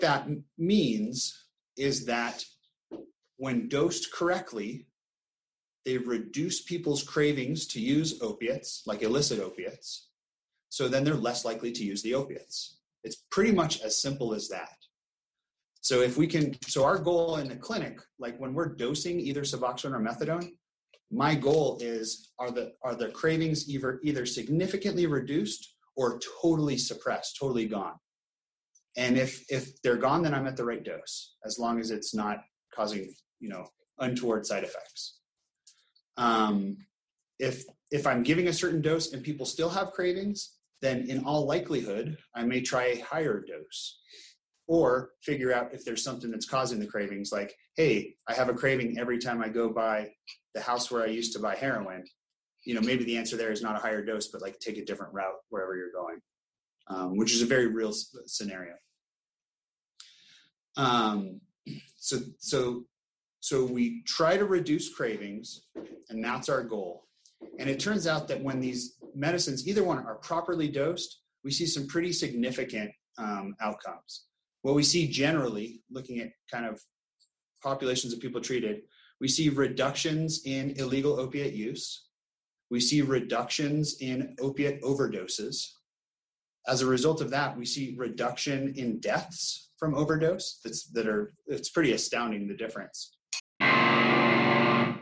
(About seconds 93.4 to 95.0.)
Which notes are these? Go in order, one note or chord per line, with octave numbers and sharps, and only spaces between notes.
C#2 A#2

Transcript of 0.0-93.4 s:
that means is that when dosed correctly, they reduce people's cravings to use opiates, like illicit opiates. So then they're less likely to use the opiates. It's pretty much as simple as that. So if we can, so our goal in the clinic, like when we're dosing either Suboxone or methadone, my goal is are the are the cravings either either significantly reduced or totally suppressed, totally gone. And if if they're gone, then I'm at the right dose, as long as it's not causing you know untoward side effects. Um, if if I'm giving a certain dose and people still have cravings, then in all likelihood I may try a higher dose, or figure out if there's something that's causing the cravings. Like, hey, I have a craving every time I go by the house where I used to buy heroin. You know, maybe the answer there is not a higher dose, but like take a different route wherever you're going, um, which is a very real scenario. Um, so so so we try to reduce cravings and that's our goal. And it turns out that when these medicines either one are properly dosed we see some pretty significant um, outcomes. What we see generally looking at kind of populations of people treated we see reductions in illegal opiate use. We see reductions in opiate overdoses as a result of that we see reduction in deaths from overdose. That's that are it's pretty astounding the difference.